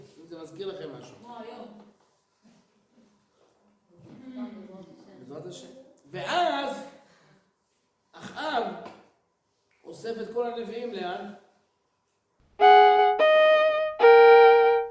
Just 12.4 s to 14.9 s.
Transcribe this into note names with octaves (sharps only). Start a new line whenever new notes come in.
G#4 F#5
D#5
A#4 G5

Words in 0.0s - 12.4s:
אם זה מזכיר לכם משהו. כמו היום. בעזרת השם. ואז אחאב אוסף את כל הנביאים לאן?